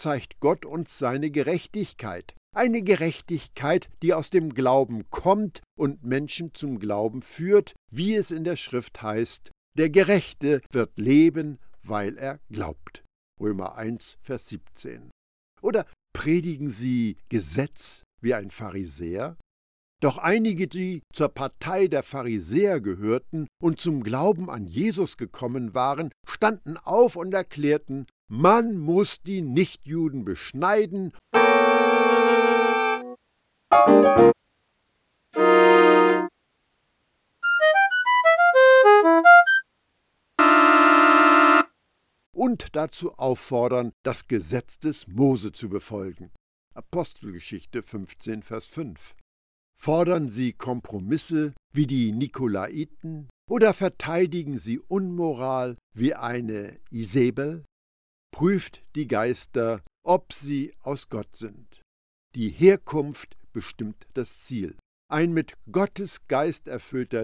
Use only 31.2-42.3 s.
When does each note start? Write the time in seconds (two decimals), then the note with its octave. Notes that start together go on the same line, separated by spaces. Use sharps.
31.34 A#3 B3 F#4 A4 C#5 G5 D6
33.72 D5 F5 G#5 C#6 D#6
33.86 G#3 A#3 D4 G4
34.03 C#5 G5
34.15 C#2 A#3 F4 A#4
35.37 F#3 D#4 F4 A#4
37.44 F6
37.61 D#5
37.75 G5
37.91 F#6
38.06 B5
38.25 E5
38.38 F5
38.55 C5
38.85 G#4
39.04 E4
39.25 F5
39.47 G6
40.39 D4 D#4 F4 E5